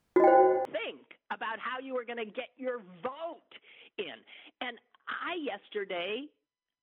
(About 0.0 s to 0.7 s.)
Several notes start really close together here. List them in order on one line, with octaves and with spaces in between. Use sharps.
F#4 D#5 G5 C5